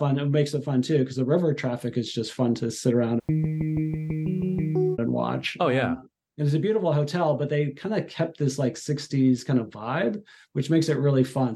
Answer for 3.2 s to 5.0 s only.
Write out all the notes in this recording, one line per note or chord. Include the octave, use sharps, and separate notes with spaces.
D#3
D#3
D#3
D#3
D#3
D#3
F#3
F#3
D#3
F#4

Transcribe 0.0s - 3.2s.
fun. It makes it fun too because the river traffic is just fun to sit around